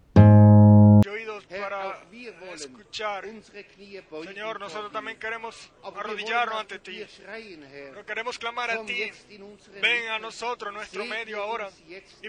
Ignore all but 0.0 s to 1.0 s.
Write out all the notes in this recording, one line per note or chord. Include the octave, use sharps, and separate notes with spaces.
G#2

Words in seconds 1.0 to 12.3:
y oídos para escuchar. Señor, nosotros también queremos arrodillarnos ante ti. Pero queremos clamar a ti. Ven a nosotros, nuestro medio ahora, y